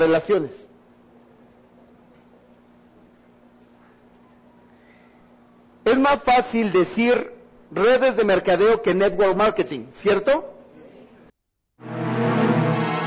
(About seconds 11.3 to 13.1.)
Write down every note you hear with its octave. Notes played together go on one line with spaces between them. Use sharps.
B2 D#3 E3 A3 A#3
F#5 G#5 A#5 C6 C#6 E6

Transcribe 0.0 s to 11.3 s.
relaciones. Es más fácil decir redes de mercadeo que network marketing, ¿cierto?